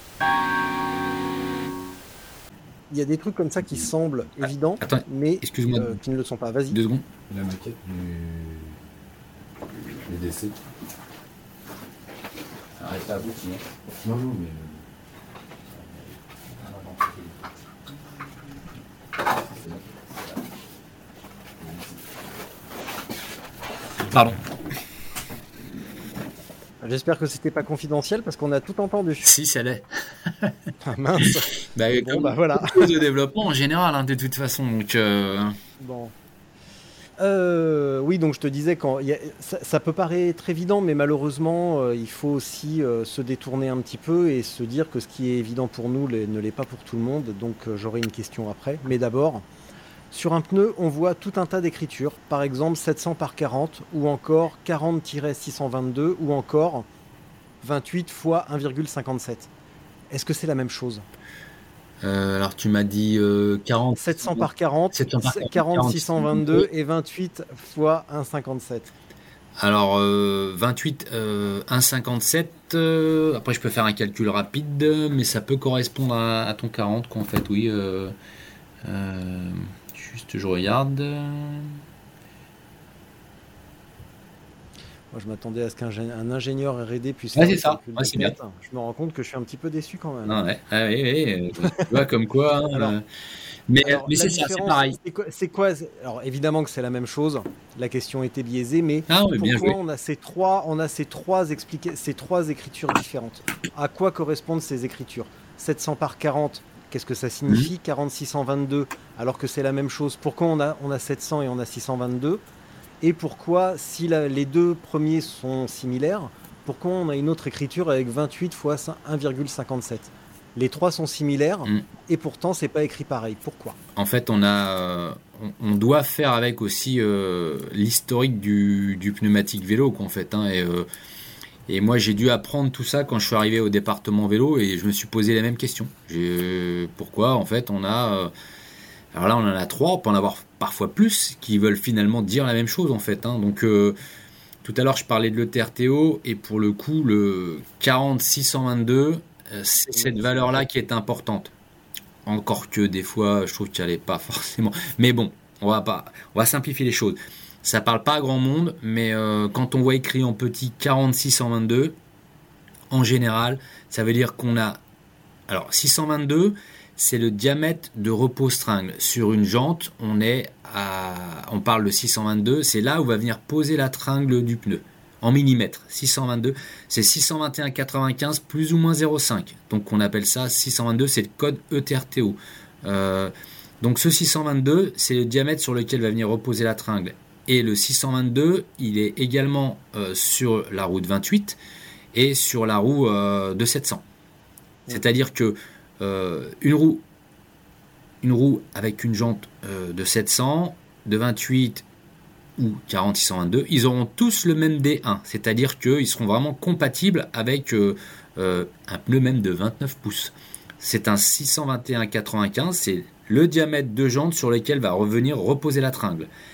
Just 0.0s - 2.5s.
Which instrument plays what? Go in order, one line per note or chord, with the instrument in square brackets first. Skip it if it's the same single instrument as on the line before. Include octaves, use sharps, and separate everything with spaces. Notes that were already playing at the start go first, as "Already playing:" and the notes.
[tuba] F#2 [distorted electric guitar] D3 B3 [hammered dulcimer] G5 [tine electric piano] A#5 C#6 G#6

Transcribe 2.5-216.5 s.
Il y a des trucs comme ça qui semblent ah, évidents, mais euh, qui ne le sont pas. Vas-y. Deux secondes. La maquette du. du décès. Arrête à bout, sinon. Non, non, mais. Pardon. J'espère que c'était pas confidentiel parce qu'on a tout entendu. Si, ça l'est. ah, mince. bah, bon, bah voilà. de développement en général, hein, de toute façon. Donc, euh, Bon. Euh, oui, donc je te disais, quand ça, peut paraître évident, mais malheureusement, euh, il faut aussi se détourner un petit peu et se dire que ce qui est évident pour nous ne l'est pas pour tout le monde. Donc j'aurai une question après. Mais d'abord, sur un pneu, on voit tout un tas d'écritures, par exemple 700 par 40, ou encore 40-622, ou encore 28 fois 1,57. Est-ce que c'est la même chose? Euh, alors tu m'as dit 40 700 par 40, 40, 622 et 28 fois 1,57. Alors 28 1,57. après je peux faire un calcul rapide, mais ça peut correspondre à, ton 40 qu'en fait oui. Euh, euh, Juste, je regarde. Moi, je m'attendais à ce qu'un ingénieur R&D puisse. Ouais, c'est ça. bien. Je me rends compte que je suis un petit peu déçu quand même. Ah ouais. Ah, oui, oui. tu vois comme quoi. Hein, euh. mais, mais c'est ça, c'est pareil. C'est quoi, Alors évidemment que c'est la même chose. La question était biaisée, mais ah, pourquoi on a ces trois, on a ces trois ces trois écritures différentes? À quoi correspondent ces écritures? 700 par 40 Qu'est-ce que ça signifie 4622 alors que c'est la même chose? Pourquoi on a, on a 700 et on a 622 Et pourquoi, si les deux premiers sont similaires, pourquoi on a une autre écriture avec 28 fois 1,57 Les trois sont similaires mm. et pourtant c'est pas écrit pareil. Pourquoi? En fait, on a, euh, on, doit faire avec aussi euh, l'historique du, pneumatique vélo qu'en fait. Hein, et, euh, et moi, j'ai dû apprendre tout ça quand je suis arrivé au département vélo et je me suis posé la même question. Pourquoi, en fait, on a. Euh, alors là, on en a trois, on peut en avoir parfois plus qui veulent finalement dire la même chose, en fait. Hein. Donc, euh, tout à l'heure, je parlais de l'ETRTO et pour le coup, le 40622, euh, c'est cette valeur-là qui est importante. Encore que des fois, je trouve qu'elle n'est pas forcément. Mais bon, on va pas, on va simplifier les choses. Ça parle pas à grand monde, mais euh, quand on voit écrit en petit 4622, en général, ça veut dire qu'on a. Alors, 622, c'est le diamètre de repose-tringle. Sur une jante, on est à. On parle de 622, c'est là où va venir poser la tringle du pneu. En millimètres, 622, c'est 621,95 plus ou moins 0,5. Donc on appelle ça 622, c'est le code ETRTO. Euh, donc ce 622, c'est le diamètre sur lequel va venir reposer la tringle. Et le 622, il est également euh, sur la roue de 28 et sur la roue euh, de 700. C'est-à-dire que euh, une roue une roue avec une jante de 700, de 28 ou 40 622, ils auront tous le même D1, c'est-à-dire qu'ils seront vraiment compatibles avec un pneu même de 29 pouces. C'est un 621-95, c'est le diamètre de jante sur lequel va revenir reposer la tringle.